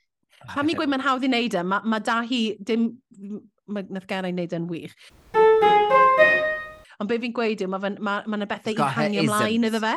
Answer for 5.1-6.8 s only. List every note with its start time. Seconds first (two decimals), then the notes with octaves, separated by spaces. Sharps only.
5.34 A4
5.62 G#4
5.90 C5
6.19 D#5